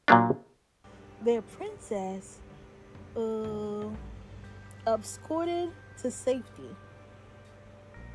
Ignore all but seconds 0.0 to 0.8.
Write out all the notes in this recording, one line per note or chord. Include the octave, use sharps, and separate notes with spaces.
A#2 F#3 A#3 D4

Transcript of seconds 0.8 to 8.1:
Their princess, uh, escorted to safety.